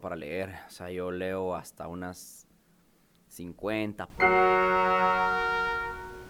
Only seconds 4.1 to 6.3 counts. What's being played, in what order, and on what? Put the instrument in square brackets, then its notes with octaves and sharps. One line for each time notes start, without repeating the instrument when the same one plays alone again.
[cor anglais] F#3 [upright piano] F#4 C7 [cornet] A#4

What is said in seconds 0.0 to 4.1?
para leer. O sea, yo leo hasta unas 50